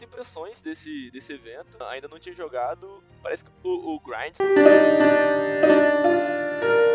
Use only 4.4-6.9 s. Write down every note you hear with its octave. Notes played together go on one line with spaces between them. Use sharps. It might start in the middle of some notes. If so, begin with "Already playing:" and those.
Already playing: G4
D4
D#4
D4
D#4
D4
F4
A#4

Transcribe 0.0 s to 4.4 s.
impressões desse, desse evento. Ainda não tinha jogado. Parece que o, o grind